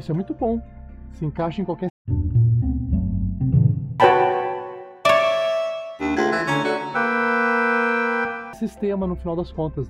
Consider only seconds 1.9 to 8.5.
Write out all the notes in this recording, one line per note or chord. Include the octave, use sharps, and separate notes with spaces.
D#1 F#2 B2 D4
A#2
C#2 B3 C4
G1 F2 F#3 A3
C3 C4
G2 A#2 C#3 E3
F#4 B4 C#5 G5 A5 B5
C#5 D5 E5
D#2 D4
C#2 A3 C6 G#6
E3
D3 C#4 D4 A#5
F#4 A4 D5 F#5
A#3 B4 G5 E6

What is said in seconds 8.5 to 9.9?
sistema no final das contas,